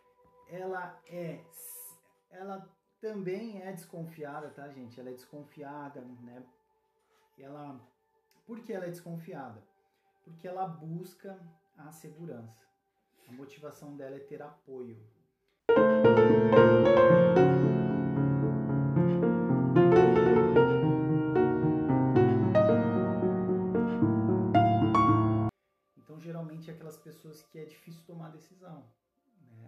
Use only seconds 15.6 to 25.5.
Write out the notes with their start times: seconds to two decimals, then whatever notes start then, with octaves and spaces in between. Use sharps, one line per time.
15.69 A#4
15.76 A3 C5
16.04 A#2 A#4
16.17 A4
16.30 A3
16.52 C5
16.56 A#2 A#4
16.83 A#2 C#5
16.97 C5
17.10 F3
17.36 C#3 F#4
17.63 A3
17.90 C#3
18.16 C#3
18.43 A3
18.69 C#3
18.96 F3
19.23 A#3
19.49 C3
19.75 F3 F4
19.92 A4
19.96 F#4
20.02 A#3
20.16 A4
20.26 A#3 F#4
20.36 A4
20.56 C3 A#4
20.82 D#3
21.09 D#3
21.35 A#3 F#4
21.62 D#3
21.89 C3
22.15 A2 F#4
22.42 F#3
22.55 D#5
22.69 A#3
22.96 F#3
23.22 F#3
23.49 F#3
23.75 A#3
24.02 A2
24.28 F#3
24.55 A2 F5
24.82 A2
24.95 C#6
25.08 A2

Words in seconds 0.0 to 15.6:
Ela é ela também é desconfiada, tá, gente? Ela é desconfiada, né? Ela por que ela é desconfiada? Porque ela busca a segurança. A motivação dela é ter apoio.